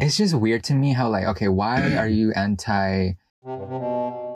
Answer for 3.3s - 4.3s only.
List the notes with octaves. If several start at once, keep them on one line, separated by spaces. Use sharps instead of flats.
C3
G2
C3
B2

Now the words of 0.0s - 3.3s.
It's just weird to me how like okay, why are you anti